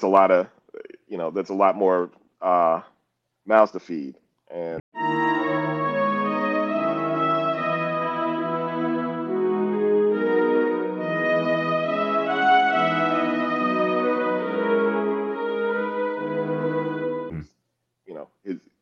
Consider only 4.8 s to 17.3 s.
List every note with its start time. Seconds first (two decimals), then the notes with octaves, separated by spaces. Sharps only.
4.98 D#3 A#3 E4 A#5
5.41 C#5
5.83 G#3 B3 D#4 C#5
6.27 D#5
6.69 D#3 F#3 C#4 E4 E5
7.13 E5
7.56 E3 B3 E4 D#5
8.00 E4
8.42 E3 B3 E4
9.27 G#3 D#4 F#4
9.71 G#4
10.14 F#3 B3 D#4 A#4
11.00 E3 G#3 B3 E4 D#5
11.86 G#3 C#4 E4 E5
12.29 F#5
12.72 E3 B3 D#4 E5
13.16 D#5
13.58 F#3 B3 D#4
14.01 B4
14.44 G#3 C#4 E4 A#4
14.88 G#4
15.30 G#3 D#4 A#4
15.73 B4
16.16 D#3 G#3 B3 E4
16.59 B4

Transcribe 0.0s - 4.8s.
a lot of, you know, that's a lot more uh, mouths to feed, and